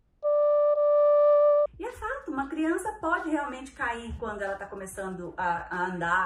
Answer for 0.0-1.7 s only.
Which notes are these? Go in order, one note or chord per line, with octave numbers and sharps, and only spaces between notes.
D5
D5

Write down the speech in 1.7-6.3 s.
E é fato, uma criança pode realmente cair quando ela está começando a, a andar,